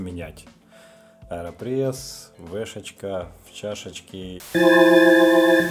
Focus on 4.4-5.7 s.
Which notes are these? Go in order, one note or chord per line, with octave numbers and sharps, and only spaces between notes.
F3 E4 C5 G#5 A6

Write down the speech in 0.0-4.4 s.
менять аэропресс, вешечка, в чашечке